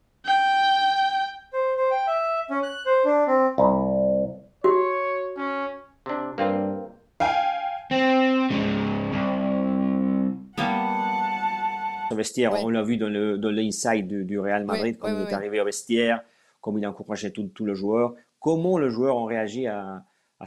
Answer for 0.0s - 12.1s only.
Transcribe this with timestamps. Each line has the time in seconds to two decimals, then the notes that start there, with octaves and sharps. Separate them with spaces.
0.25 G5
1.53 C5
1.76 C5
1.90 G5
2.07 E5
2.50 C#4
2.63 F#6
2.86 C5
3.05 D4
3.27 C4
3.58 C2
4.64 F#4 C#5
5.37 C#4
6.06 C3 D4
6.38 G2 A#3 C4 F4
7.20 F5 G5 G#5
7.91 C4
8.50 G#2 C#3
9.13 C2
10.58 G3 A#3 B3 F#5 A5